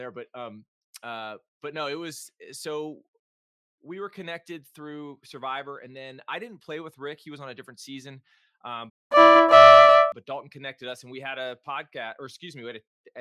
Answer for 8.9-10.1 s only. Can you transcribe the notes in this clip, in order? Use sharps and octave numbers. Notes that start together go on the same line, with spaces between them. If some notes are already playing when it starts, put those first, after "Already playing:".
E4 D5
D5 E5